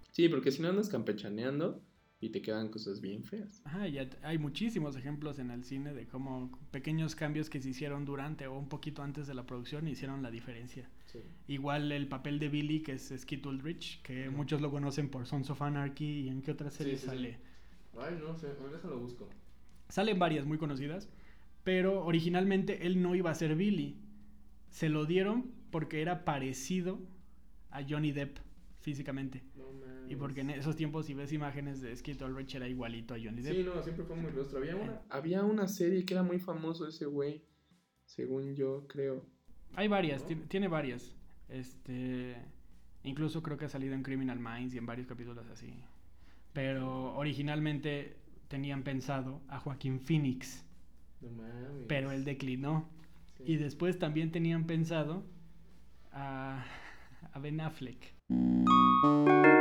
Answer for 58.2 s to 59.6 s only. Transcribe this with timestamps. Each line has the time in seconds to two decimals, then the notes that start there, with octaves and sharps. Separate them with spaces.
58.30 B1
58.67 C#6 D#6
59.03 D3
59.27 F#4 F#5
59.44 D#4 F#4 A#4